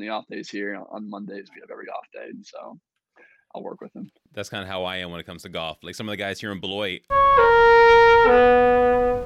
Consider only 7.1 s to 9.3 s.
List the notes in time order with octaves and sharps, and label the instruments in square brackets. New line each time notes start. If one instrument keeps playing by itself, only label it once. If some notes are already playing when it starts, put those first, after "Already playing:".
Already playing: [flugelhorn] C#5
A#4
B3